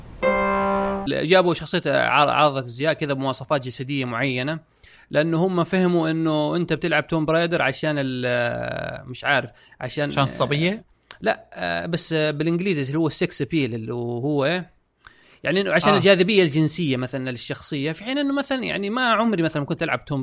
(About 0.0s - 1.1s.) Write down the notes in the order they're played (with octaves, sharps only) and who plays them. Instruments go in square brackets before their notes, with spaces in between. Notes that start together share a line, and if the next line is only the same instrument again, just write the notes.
[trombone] G3 [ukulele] C5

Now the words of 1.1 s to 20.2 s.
جابوا شخصية عارضه أزياء كذا بمواصفات جسدية معينة لأنه هم فهموا إنه أنت بتلعب Tomb Raider عشان ال- مش عارف عشان عشان الصبيه لا آه، بس آه، بالإنجليزي اللي هو ال sex appeal اللي هو إيه؟ يعني إنه عشان آه. آه. الجاذبية الجنسية مثلا للشخصية في حين إنه مثلا يعني ما عمري مثلا كنت ألعب Tomb